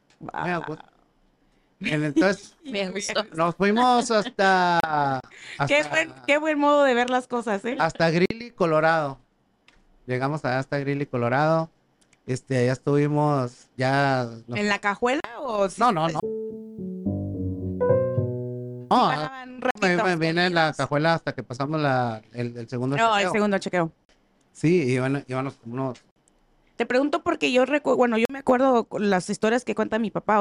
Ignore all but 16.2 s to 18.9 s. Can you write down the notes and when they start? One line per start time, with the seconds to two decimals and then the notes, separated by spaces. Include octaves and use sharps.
16.22 A3 A4
16.50 A3
16.78 F#3
17.05 G1
17.34 F#2
17.61 F#3
17.81 B4
17.89 B2 C5
18.17 B2